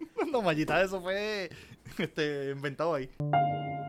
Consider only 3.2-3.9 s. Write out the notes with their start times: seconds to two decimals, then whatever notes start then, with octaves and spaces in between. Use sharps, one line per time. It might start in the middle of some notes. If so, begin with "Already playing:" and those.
Already playing: D3
3.33 F5